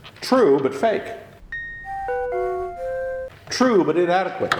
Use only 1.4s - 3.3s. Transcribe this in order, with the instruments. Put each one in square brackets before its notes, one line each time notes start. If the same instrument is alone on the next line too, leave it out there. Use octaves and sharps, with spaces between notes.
[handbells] A#6
[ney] G5
[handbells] B4
[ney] F#4 [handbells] F5
[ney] C5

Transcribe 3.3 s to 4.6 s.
True, but inadequate.